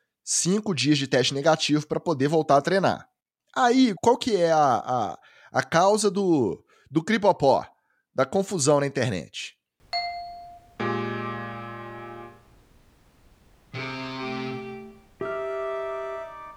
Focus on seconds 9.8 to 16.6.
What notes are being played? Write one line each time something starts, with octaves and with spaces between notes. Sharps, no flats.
F5
A#2 G#3 G4 D6
C3 G#4
A3 G4
D#4 G4 D5 E5 D6 F6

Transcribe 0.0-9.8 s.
cinco dias de teste negativo para poder voltar a treinar. Aí, qual que é a, a, a causa do, do cripopó, da confusão na internet?